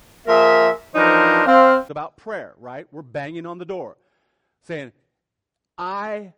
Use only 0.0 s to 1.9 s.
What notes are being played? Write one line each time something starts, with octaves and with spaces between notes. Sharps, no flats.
F3 A#3 G#4 A#4 E5
E3 F3 D4 D#4 A#4 C5
C4 F5